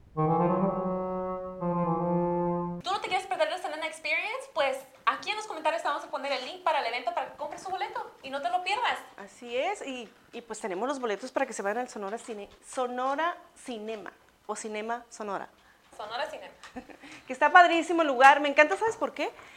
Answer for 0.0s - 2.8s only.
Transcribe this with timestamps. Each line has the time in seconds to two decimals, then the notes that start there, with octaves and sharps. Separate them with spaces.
0.17 D#3
0.28 E3
0.39 F3
0.48 F#3
0.61 G3
0.67 F#3
1.61 F3
1.73 F3
1.85 E3
1.98 F3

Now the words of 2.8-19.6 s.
tú no te quieres perder The Selena Experience, pues aquí en los comentarios te vamos a poner el link para el evento para que compres su boleto y no te lo pierdas. Así es, y, y pues tenemos los boletos para que se vayan al Sonora Cine, Sonora Cinema o Cinema Sonora, Sonora Cinema. que está padrísimo el lugar. Me encanta, ¿sabes por qué?